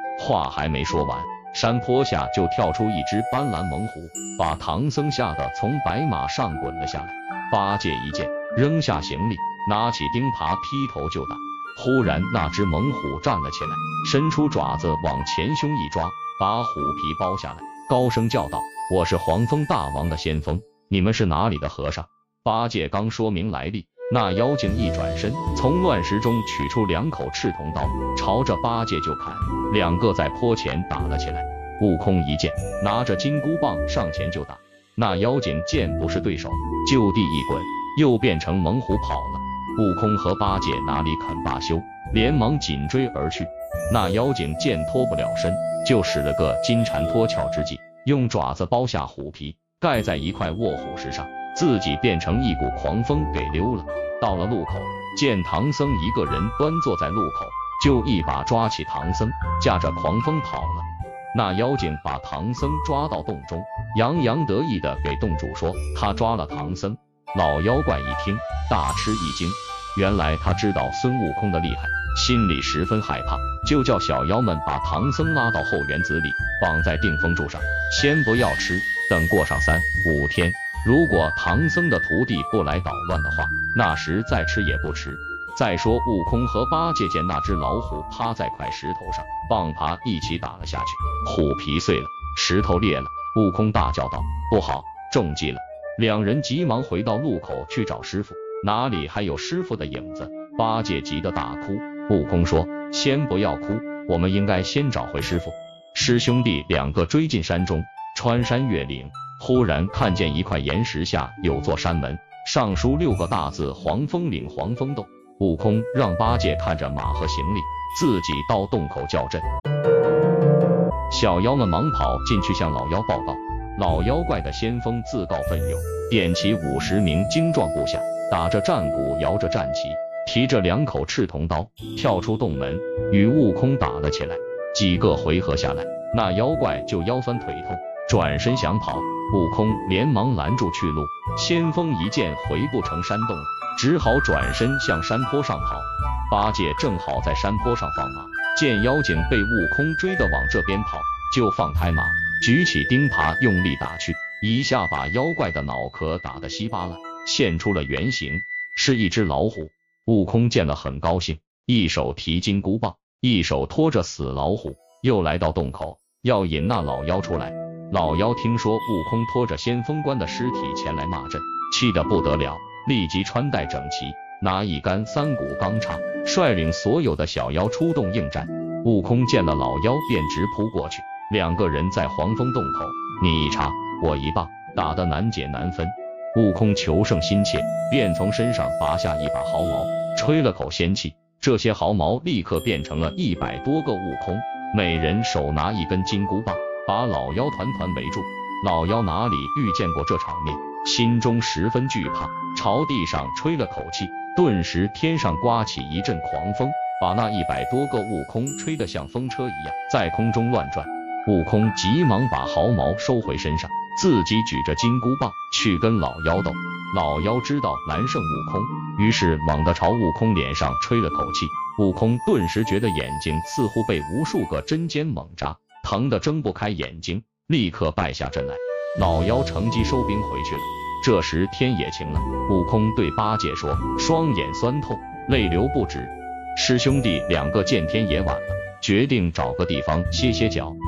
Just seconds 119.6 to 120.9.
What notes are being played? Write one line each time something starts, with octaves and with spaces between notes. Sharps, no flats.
D3 B4
E1 A#4
D#2 A#4
F3
D3
E1